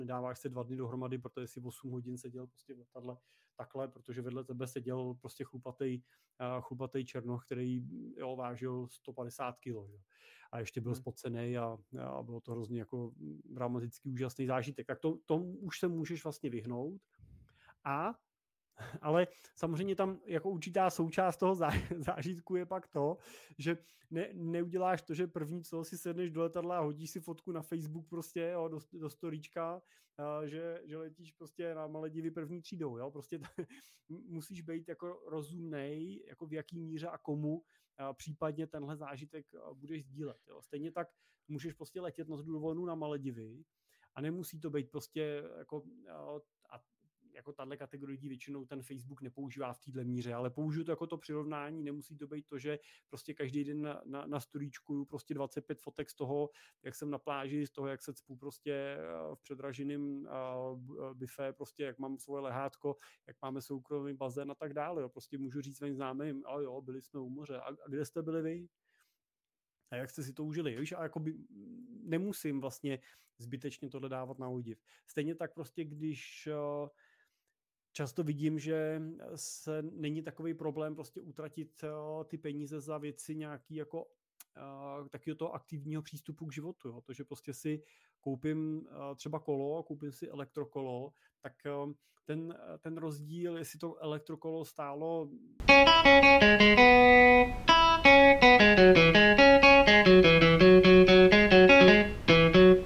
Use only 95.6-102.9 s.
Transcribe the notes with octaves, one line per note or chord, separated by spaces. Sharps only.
C#4
E4
C#4
C#4
G#3
G#3
B3
E4
C#4
B3
G#3
F#3
E3
G#3
C#4
C#4
G#3
F#3
E3
E3
F#3
F#3
F#3
G#3
F#3
C#4
F#3
G#3
E3
F#3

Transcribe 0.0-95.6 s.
nedáváš se dva dny dohromady, protože si 8 hodin seděl prostě v letadle takhle, protože vedle tebe seděl prostě chlupatý, uh, chlupatý černoch, který jo, vážil 150 kg. Jo? A ještě byl hmm. spocený a, a bylo to hrozně jako dramatický úžasný zážitek. Tak to, tomu už se můžeš vlastně vyhnout. A ale samozřejmě tam jako určitá součást toho zážitku je pak to, že ne, neuděláš to, že první co si sedneš do letadla a hodíš si fotku na Facebook prostě jo, do, do storíčka, že, že letíš prostě na Maledivy první třídou, jo, prostě t- musíš být jako rozumnej, jako v jaký míře a komu a případně tenhle zážitek budeš sdílet, jo. Stejně tak můžeš prostě letět na dovolenou na Maledivy, a nemusí to být prostě jako, a jako tahle kategorie lidí většinou ten Facebook nepoužívá v této míře, ale použiju to jako to přirovnání, nemusí to být to, že prostě každý den na, na, na storíčku prostě 25 fotek z toho, jak jsem na pláži, z toho, jak se cpu prostě eh, v předraženém uh, bife, prostě jak mám svoje lehátko, jak máme soukromý bazén a tak dále. Jo. Prostě můžu říct svým známým, ale jo, byli jsme u moře. A, a kde jste byli vy? a jak jste si to užili. Víš, a jakoby nemusím vlastně zbytečně tohle dávat na údiv. Stejně tak prostě, když uh, často vidím, že se není takový problém prostě utratit uh, ty peníze za věci nějaký jako uh, takového toho aktivního přístupu k životu. Jo? To, že prostě si koupím uh, třeba kolo, koupím si elektrokolo, tak uh, ten, ten rozdíl, jestli to elektrokolo stálo